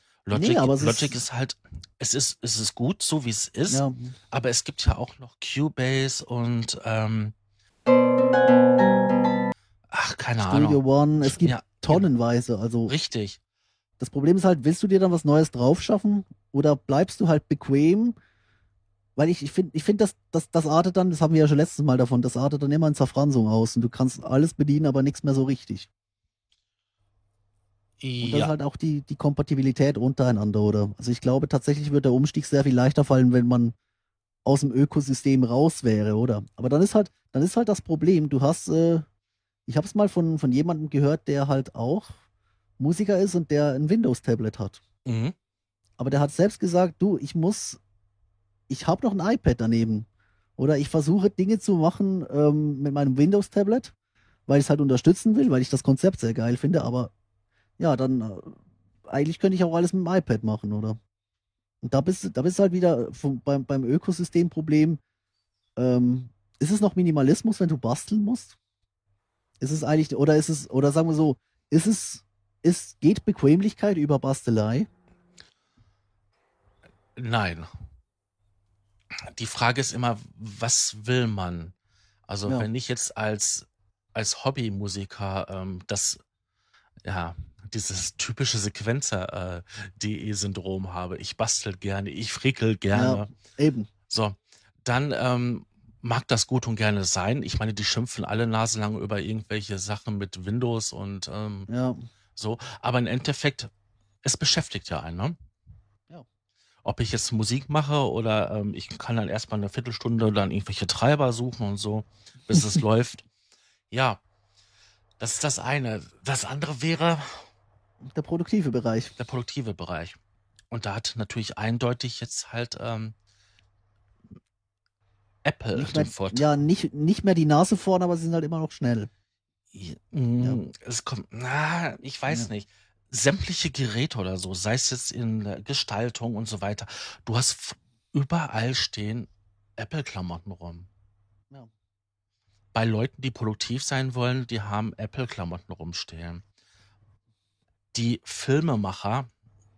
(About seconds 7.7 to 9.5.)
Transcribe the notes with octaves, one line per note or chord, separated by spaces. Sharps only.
B2 C5 D5
C4
F#5 G#5
B2
G3 G#5 A#5
B2
A5 B5